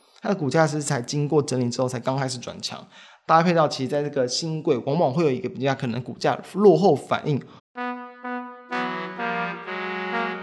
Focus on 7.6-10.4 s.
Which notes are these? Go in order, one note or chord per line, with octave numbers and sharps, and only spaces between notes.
B3
B3
E3 F#3 B3
F3 G3 A#3
F#3 G#3
A#3